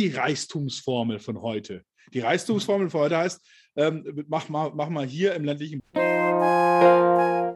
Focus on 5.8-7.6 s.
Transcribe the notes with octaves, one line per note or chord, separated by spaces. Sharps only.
F3 D#4 C5
G#5
F4 A#4 C5 F5
G#5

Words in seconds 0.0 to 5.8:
die Reichtumsformel von heute. Die Reichtumsformel von heute heißt, ähm, mach, mal, mach mal hier im ländlichen